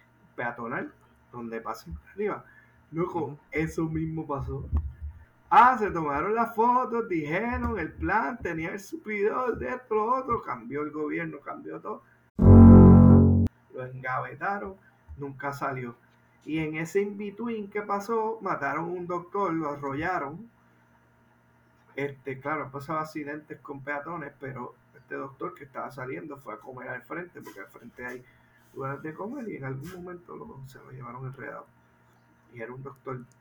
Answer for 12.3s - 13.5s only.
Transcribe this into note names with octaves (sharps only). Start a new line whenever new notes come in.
F#1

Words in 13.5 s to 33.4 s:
lo engavetaron, nunca salió. Y en ese in-between que pasó, mataron a un doctor, lo arrollaron. Este, claro, han pasado accidentes con peatones, pero este doctor que estaba saliendo fue a comer al frente, porque al frente hay lugares de comer y en algún momento se lo llevaron enredado. Y era un doctor